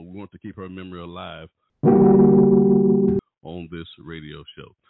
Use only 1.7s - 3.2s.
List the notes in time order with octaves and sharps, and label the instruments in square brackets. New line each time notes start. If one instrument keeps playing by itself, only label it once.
[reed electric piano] D3 E3 G3 A#3 F#4 G4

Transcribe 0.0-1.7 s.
We want to keep her memory alive